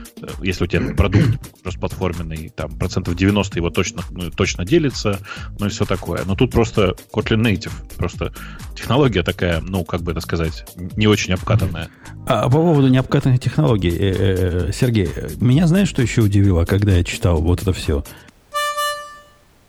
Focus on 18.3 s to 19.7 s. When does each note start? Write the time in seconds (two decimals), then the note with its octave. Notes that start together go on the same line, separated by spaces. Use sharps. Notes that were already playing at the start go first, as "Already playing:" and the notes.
18.55 D5
18.76 D5